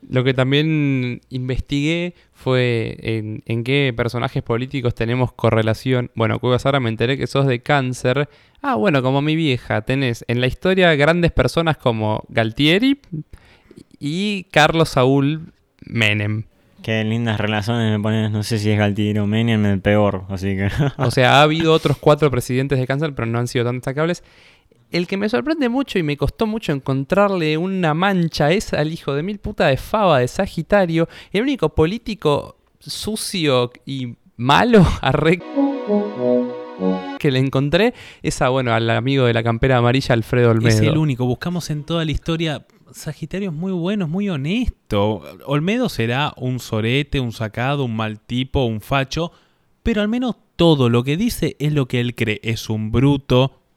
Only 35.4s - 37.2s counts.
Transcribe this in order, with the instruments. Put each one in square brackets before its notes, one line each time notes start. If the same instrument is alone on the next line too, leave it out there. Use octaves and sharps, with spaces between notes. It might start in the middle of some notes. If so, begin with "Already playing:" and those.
Already playing: [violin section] B3 D#4 F#4 C#5
[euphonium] C#4
G#3
B2
[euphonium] F#2 [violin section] C#4 F#4 C#5 F#5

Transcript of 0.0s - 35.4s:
Lo que también investigué fue en, en qué personajes políticos tenemos correlación. Bueno, Cuevas, ahora me enteré que sos de cáncer. Ah, bueno, como mi vieja, tenés en la historia grandes personas como Galtieri y Carlos Saúl Menem. Qué lindas relaciones me pones, no sé si es Galtiromania en el peor, así que... O sea, ha habido otros cuatro presidentes de cáncer, pero no han sido tan destacables. El que me sorprende mucho y me costó mucho encontrarle una mancha es al hijo de mil puta de Fava de Sagitario, el único político sucio y malo a re